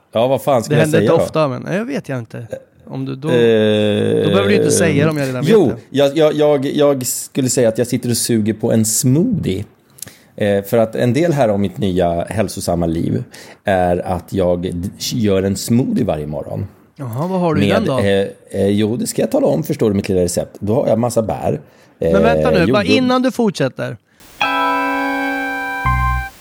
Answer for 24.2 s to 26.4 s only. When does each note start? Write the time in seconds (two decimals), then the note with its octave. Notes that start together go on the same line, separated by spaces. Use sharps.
24.41 C#4 B4 E5 G5 G#5
25.85 B1 C6